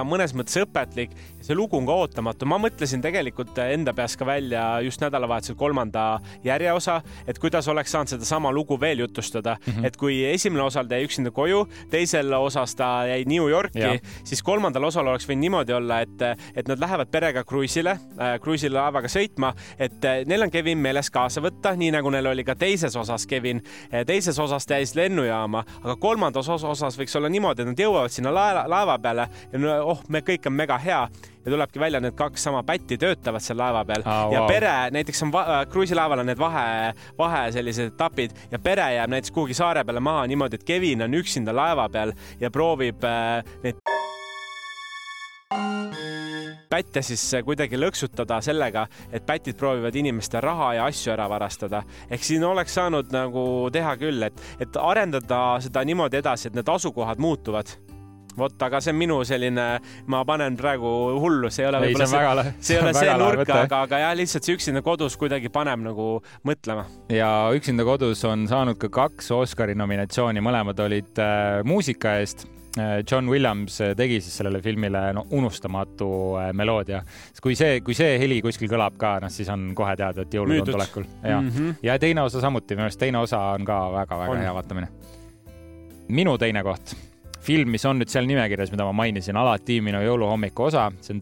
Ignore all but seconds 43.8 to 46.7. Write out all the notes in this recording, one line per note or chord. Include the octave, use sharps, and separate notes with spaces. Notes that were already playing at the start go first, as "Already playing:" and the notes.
G4 D#5 A#5 C#6 A6
G#3 G5 C6 F6
D#3 G#6 A6